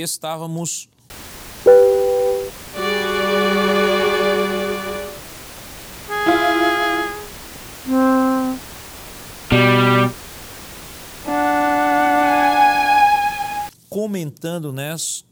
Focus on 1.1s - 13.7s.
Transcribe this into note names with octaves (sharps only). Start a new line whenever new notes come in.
G4 B4 G5
G3 F#4 G#4 D5
G#4
E4 F4
C4
B2 G3
D4 F#5
G#5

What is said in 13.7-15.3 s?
comentando né,